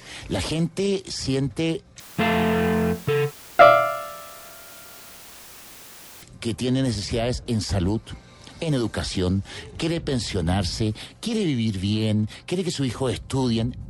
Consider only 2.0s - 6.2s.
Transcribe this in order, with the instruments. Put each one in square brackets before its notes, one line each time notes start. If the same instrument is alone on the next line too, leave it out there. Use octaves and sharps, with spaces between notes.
[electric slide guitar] F2 A3 A4 F5
C#3 A4
[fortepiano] D5 E5 F5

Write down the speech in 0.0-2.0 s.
La gente siente